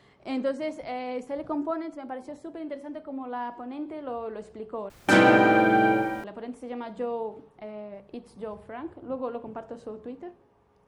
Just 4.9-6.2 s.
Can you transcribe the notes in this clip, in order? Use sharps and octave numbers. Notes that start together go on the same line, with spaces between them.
A2 C3 G3 B3 D4 D#4 G5